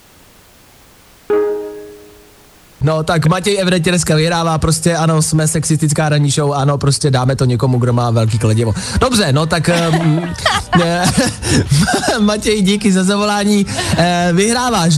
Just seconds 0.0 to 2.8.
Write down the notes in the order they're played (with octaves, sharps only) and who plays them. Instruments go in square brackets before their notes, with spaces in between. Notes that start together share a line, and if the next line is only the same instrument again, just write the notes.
[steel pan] D#4 G#4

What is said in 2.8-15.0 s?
no tak Matěj evidentně dneska vyhrává, prostě ano, jsme sexistická ranní show, ano, prostě dáme to někomu, kdo má velký kladivo. Dobře, no tak um, Matěj, díky za zavolání. Eh, vyhráváš